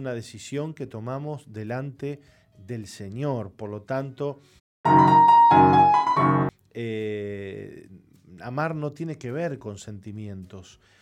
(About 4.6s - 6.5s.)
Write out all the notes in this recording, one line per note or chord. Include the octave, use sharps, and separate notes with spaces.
F#1 F#2 D#3 A#5
B5
A#5
A#5
F#1 F#2 D#3 G#5
G#5
B5
B5
F#1 F#2 D#3 C#6